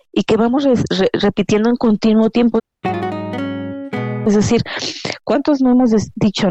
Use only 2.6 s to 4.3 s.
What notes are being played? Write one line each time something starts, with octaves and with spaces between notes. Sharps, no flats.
G#2 F#3 F#4
F4
F#4
D#4
B3
C#4
B2 G#3 B3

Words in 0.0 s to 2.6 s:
y que vamos repitiendo en continuo tiempo.